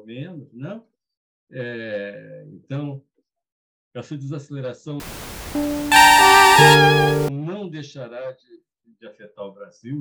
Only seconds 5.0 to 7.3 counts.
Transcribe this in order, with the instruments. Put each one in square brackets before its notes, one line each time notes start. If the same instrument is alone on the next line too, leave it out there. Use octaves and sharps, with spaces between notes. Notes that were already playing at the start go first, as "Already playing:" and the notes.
[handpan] D4
[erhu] G5 [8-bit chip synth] A5 A#5
[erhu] G4 [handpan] F#5
[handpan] D3 G4 A#4 [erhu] G#5